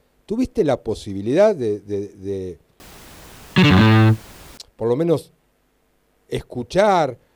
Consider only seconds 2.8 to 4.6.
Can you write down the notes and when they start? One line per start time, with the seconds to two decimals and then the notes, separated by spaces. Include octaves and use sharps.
3.58 F#3
3.64 D3
3.71 F#2
3.77 A2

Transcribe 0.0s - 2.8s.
¿Tuviste la posibilidad de